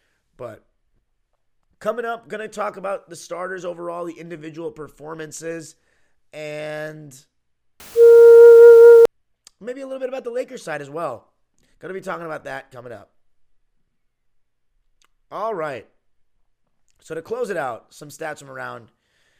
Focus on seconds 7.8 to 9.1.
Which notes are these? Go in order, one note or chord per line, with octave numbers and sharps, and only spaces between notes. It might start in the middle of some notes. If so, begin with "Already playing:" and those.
A#4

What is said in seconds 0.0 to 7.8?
But Coming up, going to talk about the starters overall, the individual performances, and